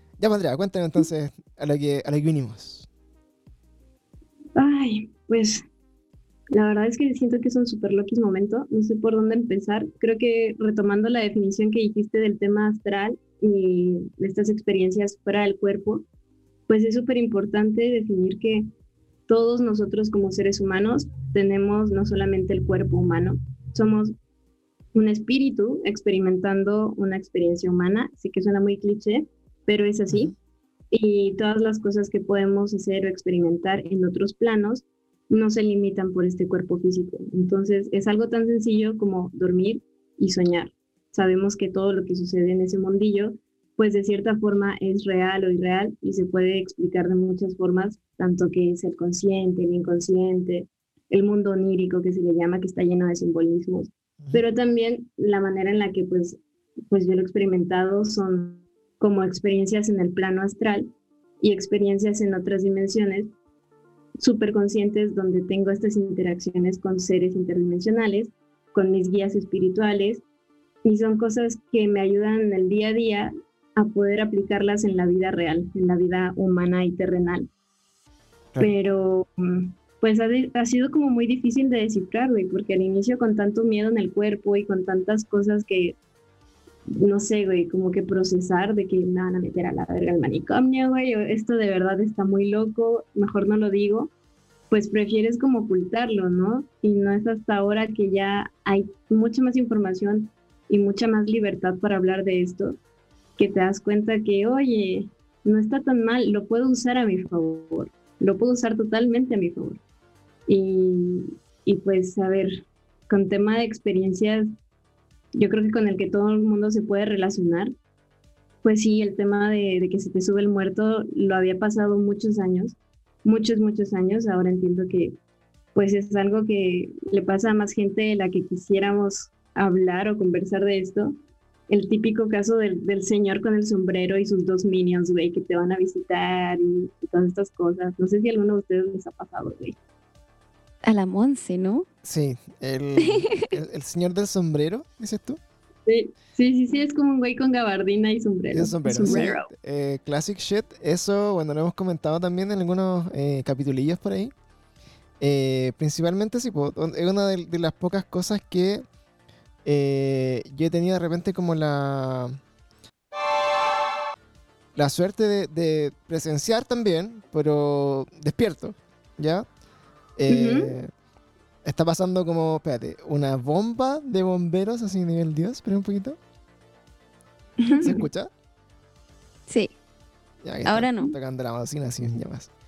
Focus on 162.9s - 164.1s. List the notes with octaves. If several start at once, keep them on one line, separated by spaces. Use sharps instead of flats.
D5 G5 A5 C6 C#6 E6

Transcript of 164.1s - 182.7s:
la suerte de, presenciar también, pero despierto, ¿ya? Eh, está pasando como, espérate, una bomba de bomberos así nivel Dios, espera un poquito. ¿Se escucha? Sí. Ahora no. Tocando la bocina así llamas.